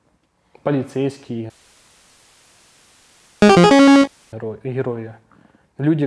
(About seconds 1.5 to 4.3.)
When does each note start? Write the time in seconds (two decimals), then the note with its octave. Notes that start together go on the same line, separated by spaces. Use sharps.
3.42 G#3
3.49 G4
3.57 F3
3.64 G#4
3.71 C#4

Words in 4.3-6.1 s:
герои. герои. Люди,